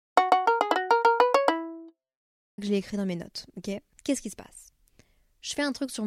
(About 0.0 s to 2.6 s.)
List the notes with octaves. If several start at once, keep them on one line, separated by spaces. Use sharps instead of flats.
F#4
F#4
A#4
G#4
E4
F#4
A#4
A#4
B4
C#5
E4